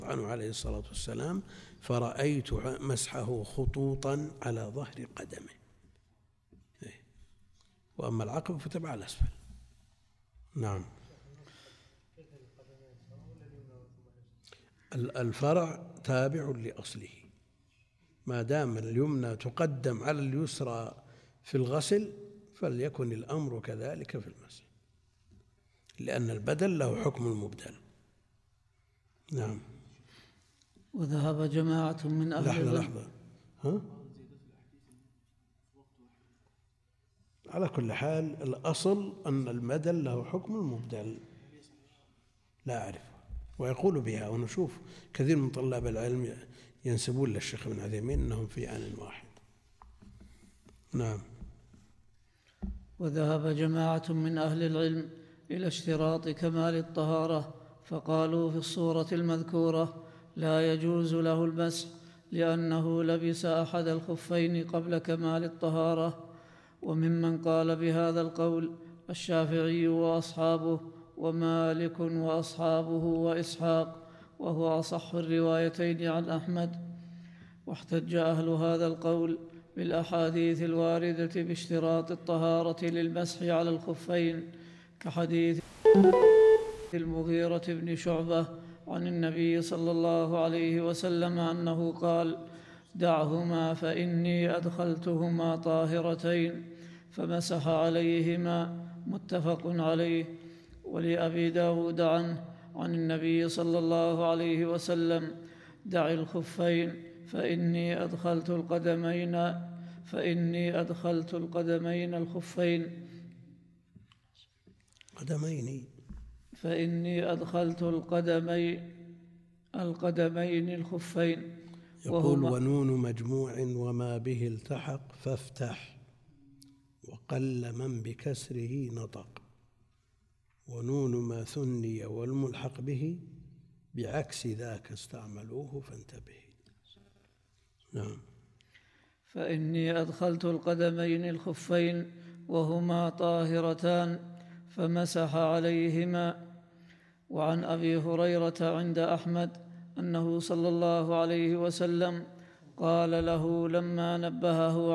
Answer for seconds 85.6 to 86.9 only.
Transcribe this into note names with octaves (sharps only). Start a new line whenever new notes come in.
A4
G3
F#4
B4
A4